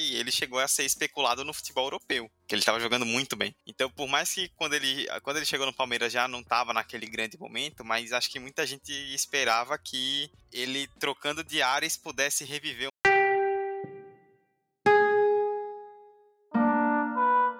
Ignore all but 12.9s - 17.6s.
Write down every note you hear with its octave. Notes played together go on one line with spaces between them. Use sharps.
G4
G#4
A#3 D4
B4